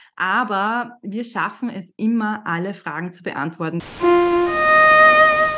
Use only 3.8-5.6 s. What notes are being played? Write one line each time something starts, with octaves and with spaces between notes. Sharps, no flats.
F4
D#5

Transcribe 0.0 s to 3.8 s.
Aber wir schaffen es immer, alle Fragen zu beantworten.